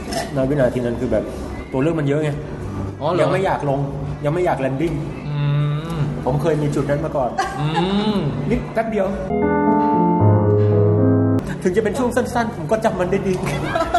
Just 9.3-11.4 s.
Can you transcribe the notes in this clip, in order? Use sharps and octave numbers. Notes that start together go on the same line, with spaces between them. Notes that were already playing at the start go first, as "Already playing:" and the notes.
Already playing: E2 G#3 B3 F5
D4
A3
F3
G#2
G#3
E3
C4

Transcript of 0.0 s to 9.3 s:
ในวินาทีนั้นคือแบบตัวเรื่องมันเยอะไงอ๋อเหรอยังไม่อยากลงยังไม่อยากแลนดิ้งอืมผมเคยมีจุดนั้นมาก่อนอืมนิดแป๊บเดียว